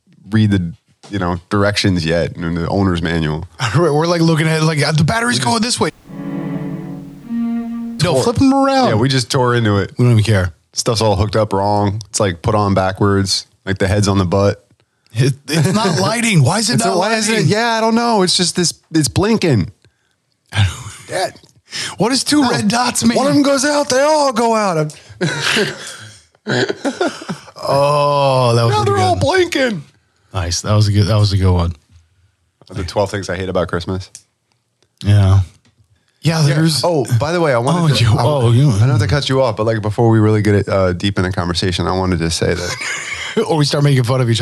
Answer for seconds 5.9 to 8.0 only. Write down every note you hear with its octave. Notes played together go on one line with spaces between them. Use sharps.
D3 E3 F#3 G3 C#4
A#3